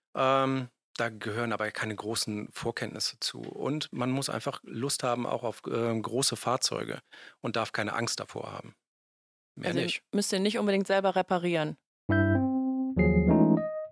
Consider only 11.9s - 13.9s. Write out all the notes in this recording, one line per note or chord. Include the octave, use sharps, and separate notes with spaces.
G2 E4 E5 G6
C4
D#2 F3 F#3 G#4 C7
E3 G#3 A3 C#4 D#4 F4
D#5